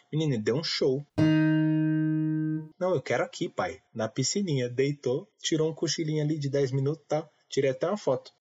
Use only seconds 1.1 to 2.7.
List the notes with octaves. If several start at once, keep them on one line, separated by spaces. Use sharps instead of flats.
D#3 D#4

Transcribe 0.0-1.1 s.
Menino, deu um show.